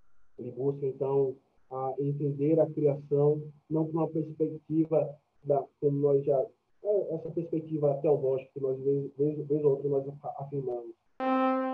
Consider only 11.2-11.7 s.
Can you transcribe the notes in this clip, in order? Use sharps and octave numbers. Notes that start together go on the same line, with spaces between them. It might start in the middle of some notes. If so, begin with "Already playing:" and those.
Already playing: C4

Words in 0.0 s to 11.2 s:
Ele busca, então, a entender a criação não por uma perspectiva da, como nós já é, essa perspectiva teológica que nós vez, vez, vez ou outra nós afirmamos,